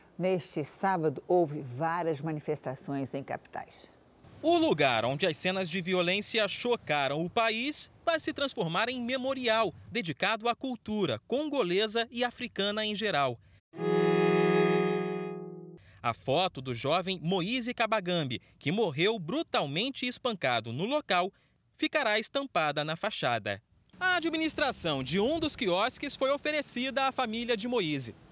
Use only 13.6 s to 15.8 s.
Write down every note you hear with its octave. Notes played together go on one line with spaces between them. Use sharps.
E3 F#3 G#4